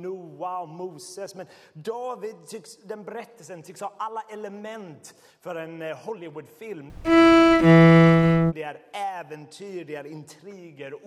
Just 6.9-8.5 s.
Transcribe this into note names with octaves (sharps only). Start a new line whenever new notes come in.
E4
E3